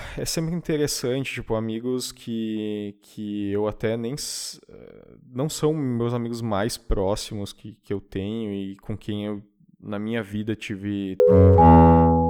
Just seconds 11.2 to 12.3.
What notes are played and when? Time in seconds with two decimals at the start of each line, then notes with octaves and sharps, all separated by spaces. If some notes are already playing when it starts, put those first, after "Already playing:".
Already playing: G#4 B4
11.28 F#2
11.58 E2 G#5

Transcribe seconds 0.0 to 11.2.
é sempre interessante, tipo, amigos que, que eu até nem. não são meus amigos mais próximos que, que eu tenho e com quem eu, na minha vida, tive,